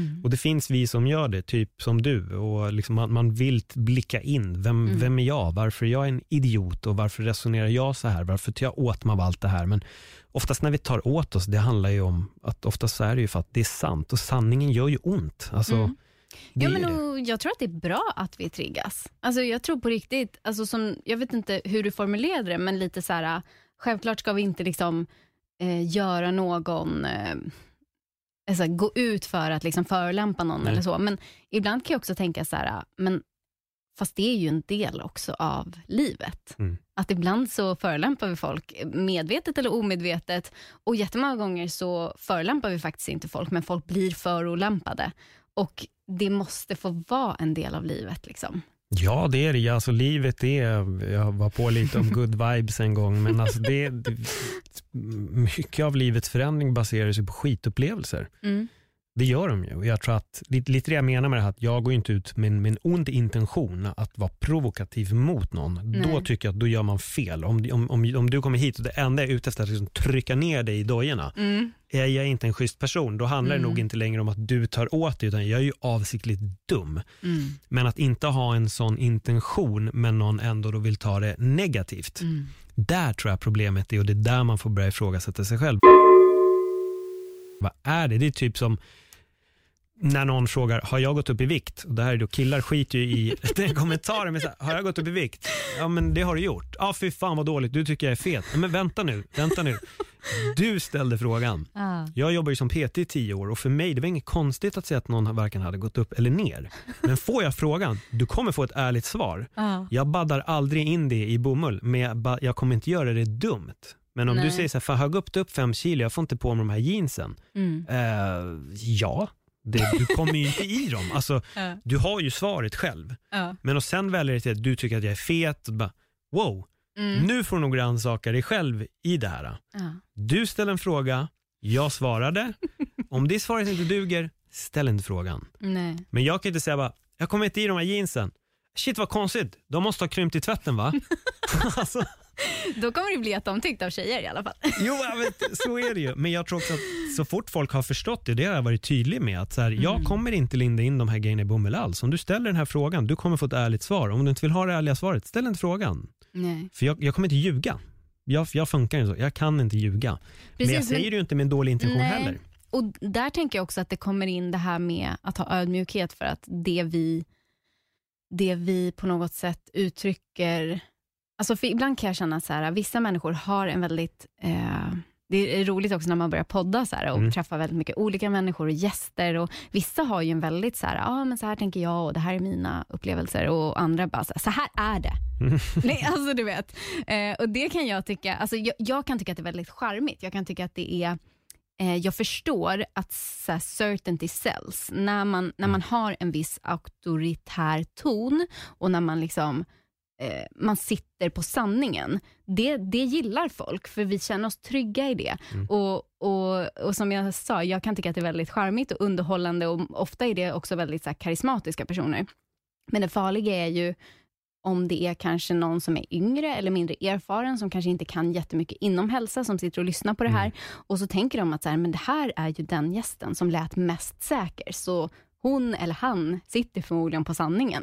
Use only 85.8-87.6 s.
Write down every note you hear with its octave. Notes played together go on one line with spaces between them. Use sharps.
F#4 A4 D#5